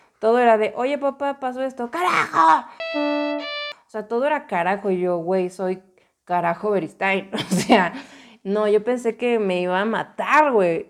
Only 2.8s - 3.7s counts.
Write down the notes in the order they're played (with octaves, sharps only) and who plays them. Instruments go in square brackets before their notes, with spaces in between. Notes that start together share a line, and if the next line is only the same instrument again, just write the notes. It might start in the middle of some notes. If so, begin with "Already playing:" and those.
Already playing: [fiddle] E5
[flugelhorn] D4
[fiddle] D5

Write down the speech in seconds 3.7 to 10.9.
O sea, todo era carajo y yo, güey, soy carajo Beristain. O sea, no, yo pensé que me iba a matar, güey.